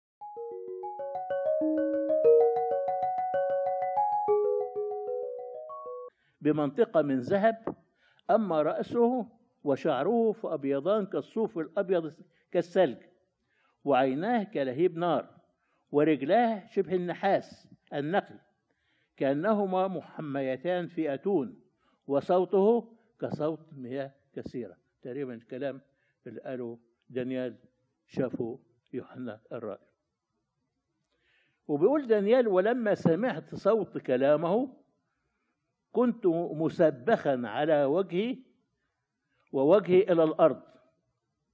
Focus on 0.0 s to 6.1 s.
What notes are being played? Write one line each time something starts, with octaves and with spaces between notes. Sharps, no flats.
G#5
A#4
F#4
F#4
G#5
C#5
F#5
C#5
D#5
D#4
C#5
C#5
D#5
A#4
F#5
F#5
C#5
F#5
F#5
F#5
C#5
C#5
F#5
F#5
G#5
G#5
G#4
B4
F#5
G#4
F#5
B4
C#5
F#5
D#5
C#6
B4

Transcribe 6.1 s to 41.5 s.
بمنطقة من ذهب أما رأسه وشعره فأبيضان كالصوف الأبيض كالثلج وعيناه كلهيب نار ورجلاه شبه النحاس النقي كأنهما محميتان في أتون وصوته كصوت مياه كثيرة. تقريبا الكلام اللي قاله دانيال شافه يوحنا الرائي وبيقول دانيال ولما سمعت صوت كلامه كنت مسبخا على وجهي ووجهي إلى الأرض.